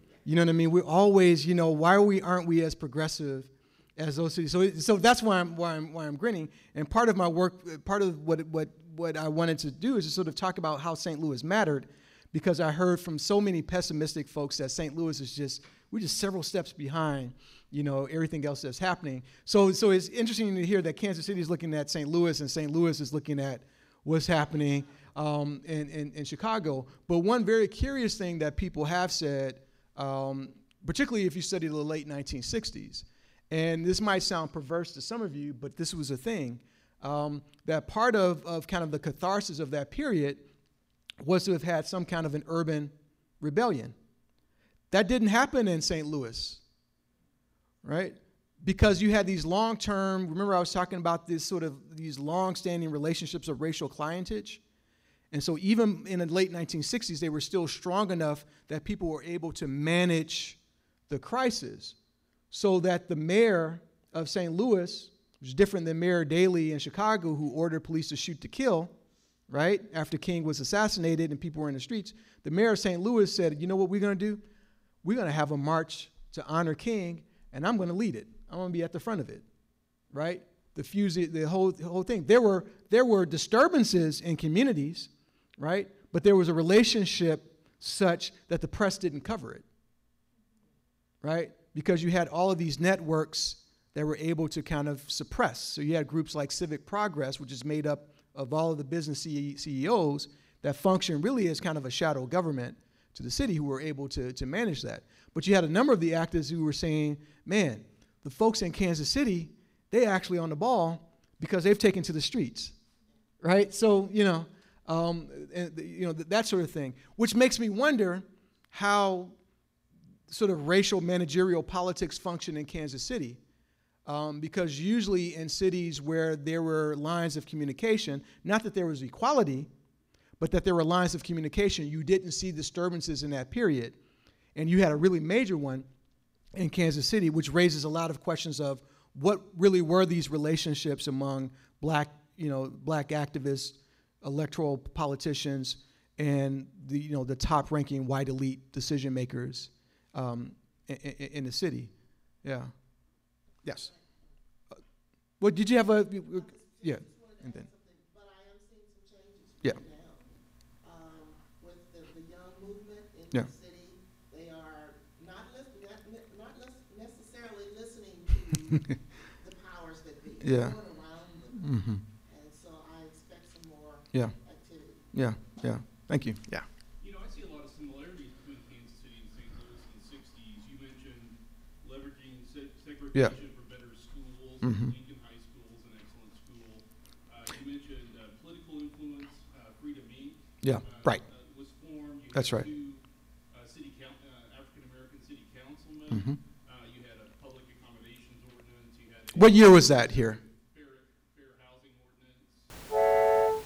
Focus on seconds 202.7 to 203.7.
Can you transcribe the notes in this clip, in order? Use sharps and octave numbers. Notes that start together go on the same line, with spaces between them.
A4 C#5 E5 F#5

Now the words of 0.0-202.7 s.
You know what I mean? We're always, you know, why are we aren't we as progressive as those cities? So, so that's why I'm why I'm why I'm grinning. And part of my work, part of what what what I wanted to do is to sort of talk about how St. Louis mattered, because I heard from so many pessimistic folks that St. Louis is just we're just several steps behind, you know, everything else that's happening. So so it's interesting to hear that Kansas City is looking at St. Louis and St. Louis is looking at what's happening um, in, in, in Chicago. But one very curious thing that people have said, um, particularly if you study the late 1960s, and this might sound perverse to some of you, but this was a thing, um, that part of, of kind of the catharsis of that period was to have had some kind of an urban rebellion. That didn't happen in St. Louis, right? Because you had these long term, remember I was talking about this sort of these long standing relationships of racial clientage? And so even in the late 1960s, they were still strong enough that people were able to manage the crisis so that the mayor of St. Louis, which is different than Mayor Daley in Chicago, who ordered police to shoot to kill, right, after King was assassinated and people were in the streets, the mayor of St. Louis said, you know what we're going to do? We're going to have a march to honor King, and I'm going to lead it. I'm going to be at the front of it, right? The fuse, the whole, the whole thing. There were, there were disturbances in communities, right? But there was a relationship such that the press didn't cover it, right? because you had all of these networks that were able to kind of suppress. So you had groups like Civic Progress, which is made up of all of the business CE CEOs that function really as kind of a shadow government to the city who were able to, to manage that. But you had a number of the actors who were saying, man, the folks in Kansas City, they actually on the ball because they've taken to the streets, right? So, you know, um, and, you know, that sort of thing, which makes me wonder how sort of racial managerial politics function in Kansas City. Um, because usually in cities where there were lines of communication, not that there was equality, but that there were lines of communication, you didn't see disturbances in that period. And you had a really major one in Kansas City, which raises a lot of questions of what really were these relationships among black, you know, black activists, electoral politicians, and the, you know, the top-ranking white elite decision makers um, in, in, in the city. Yeah. Yes. Well, did you have a, yeah, Just wanted to and add then, something, but I am seeing some changes Yeah. right now. Um, with the, the young movement in Yeah. the city, they are not lis- not, ne- not lis- necessarily listening to the powers that be. They're Yeah. going around them, Mhm. and so I expect some more yeah, activity. yeah, yeah, thank you, yeah. You know, I see a lot of similarities between Kansas City and St. Louis in the sixties. You mentioned leveraging se- segregation for better schools, Mhm. Lincoln High School is an excellent school. Uh, you mentioned, uh, political influence, uh, Freedom Inc. Yeah, right. uh, Was formed. You That's had right. Two, uh, city coun- uh, African-American city councilmen. Mhm. Uh, you had a public accommodations ordinance, you had a. What year was that here? Fair, fair housing ordinance,